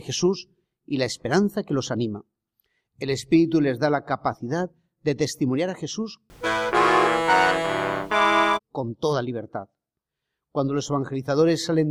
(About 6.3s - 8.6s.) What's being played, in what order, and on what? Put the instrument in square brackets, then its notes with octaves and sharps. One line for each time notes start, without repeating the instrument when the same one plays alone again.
[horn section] A2 E4 [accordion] B4
[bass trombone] A#2 [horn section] E3 [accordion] F4 F#4 G#4
[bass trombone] F#2 [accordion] F#5 A#5 F#6
[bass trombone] G2 [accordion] B2
[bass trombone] G#3 [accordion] E4 D6